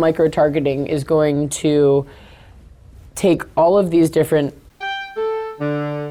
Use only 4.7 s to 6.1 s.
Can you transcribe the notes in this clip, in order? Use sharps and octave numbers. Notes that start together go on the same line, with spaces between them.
G5
A4
D3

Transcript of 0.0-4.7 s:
micro targeting is going to take all of these different